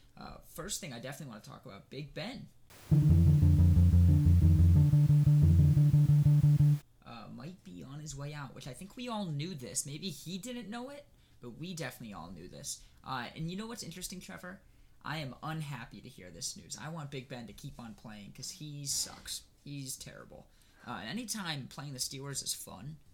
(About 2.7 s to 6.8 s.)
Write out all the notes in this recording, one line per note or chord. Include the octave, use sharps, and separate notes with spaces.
D3 E3
D#3
F2 E3
D3
F2 D3
F2
F2
F2
D3
F2
F2 D#3
F2
D3
D3
D3
D3
F2 E3
D3
D3
D3
D3
D3
D3
D3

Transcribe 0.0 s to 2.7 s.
Uh, first thing I definitely want to talk about Big Ben